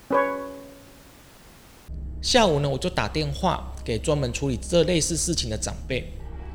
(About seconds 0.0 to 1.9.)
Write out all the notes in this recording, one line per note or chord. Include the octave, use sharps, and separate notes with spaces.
C#4 B4 C#5